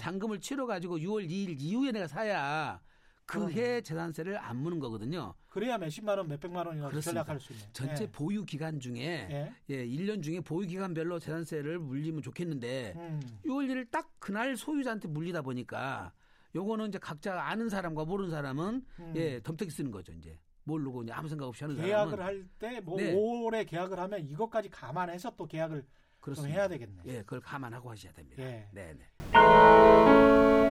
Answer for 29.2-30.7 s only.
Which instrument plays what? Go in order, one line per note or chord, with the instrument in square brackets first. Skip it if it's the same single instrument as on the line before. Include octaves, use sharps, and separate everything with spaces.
[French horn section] A2 E3 G#3 [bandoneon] A3 [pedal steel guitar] A#5 C6 F#6
[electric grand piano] C#4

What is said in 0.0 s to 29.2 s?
잔금을 치러 가지고 6월 2일 이후에 내가 사야 그 그러네. 해 재산세를 안 무는 거거든요. 그래야 몇십만 원, 몇백만 그렇습니다. 절약할 수 있는. 전체 예. 보유 기간 중에 예. 예, 1년 중에 보유 기간별로 재산세를 물리면 좋겠는데 음. 6월 1일 딱 그날 소유자한테 물리다 보니까 요거는 이제 각자 아는 사람과 모르는 사람은 음. 예, 덤태기 쓰는 거죠, 이제. 모르고 이제 아무 생각 없이 하는 계약을 사람은 할때뭐 네. 5월에 계약을 하면 이것까지 감안해서 또 계약을 좀 그렇습니다. 해야 되겠네. 예, 그걸 감안하고 하셔야 됩니다. 예. 네, 네.